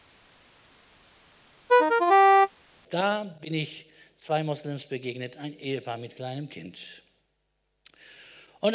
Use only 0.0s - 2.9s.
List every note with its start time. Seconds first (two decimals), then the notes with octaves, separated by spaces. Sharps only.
1.71 B4
1.81 D#4
1.90 A#4
2.00 F4
2.10 G4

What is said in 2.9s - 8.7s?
da bin ich zwei Moslems begegnet, ein Ehepaar mit kleinem Kind. Und